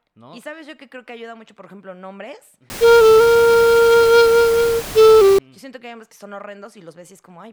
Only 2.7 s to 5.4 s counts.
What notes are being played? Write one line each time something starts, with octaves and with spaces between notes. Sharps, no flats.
A#4
A4
A#4
A4
G4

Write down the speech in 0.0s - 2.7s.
¿No? Y sabes yo que creo que ayuda mucho, por ejemplo, nombres.